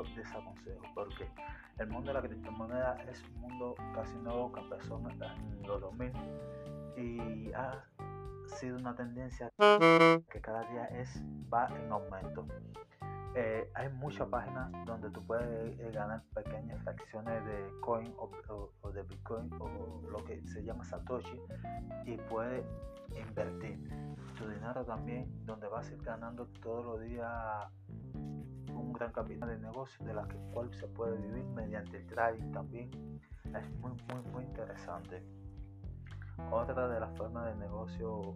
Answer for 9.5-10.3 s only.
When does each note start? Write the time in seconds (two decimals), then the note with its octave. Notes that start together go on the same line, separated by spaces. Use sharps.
9.61 G#3
9.80 E3
9.99 E3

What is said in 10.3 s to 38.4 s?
que cada día es va en aumento. Eh, hay muchas páginas donde tú puedes eh, ganar pequeñas fracciones de coin o, de bitcoin o lo que se llama satoshi y puedes invertir tu dinero también donde vas a ir ganando todos los días un gran capital de negocio de la que cual se puede vivir mediante el trading también es muy muy muy interesante Otra de las formas de negocio